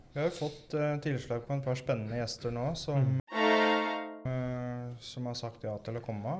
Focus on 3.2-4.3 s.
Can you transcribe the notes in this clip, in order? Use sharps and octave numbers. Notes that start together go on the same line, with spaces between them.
A3 D#4 C5 F5 A#5 C#6